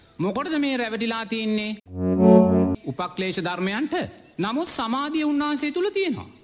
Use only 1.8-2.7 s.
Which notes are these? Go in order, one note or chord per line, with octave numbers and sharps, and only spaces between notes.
F#2
F#3 A3
F#2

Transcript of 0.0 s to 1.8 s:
මොකොටද මේ රැවටිලා තියන්නේ?